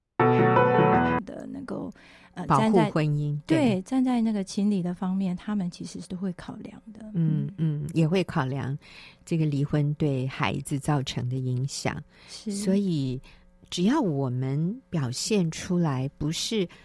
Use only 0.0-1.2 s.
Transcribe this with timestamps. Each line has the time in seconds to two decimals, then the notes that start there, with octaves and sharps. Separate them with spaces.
0.20 B2 A4
0.39 F#3 A3
0.56 B2 B4
0.74 F#3 A3
0.92 E2